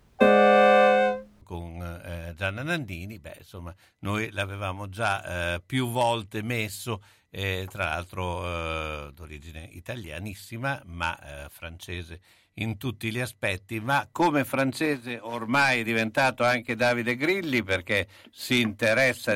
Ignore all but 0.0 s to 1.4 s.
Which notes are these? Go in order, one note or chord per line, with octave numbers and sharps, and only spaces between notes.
G#3 C5 D5 F#5